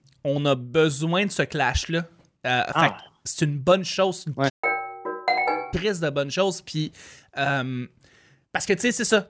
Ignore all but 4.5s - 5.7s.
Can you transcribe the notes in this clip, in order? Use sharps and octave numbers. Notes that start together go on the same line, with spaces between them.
F#4 A#4 C#5 G5
F#4 A#4 C#5
F#5
G5
D4 G4 B4 G#5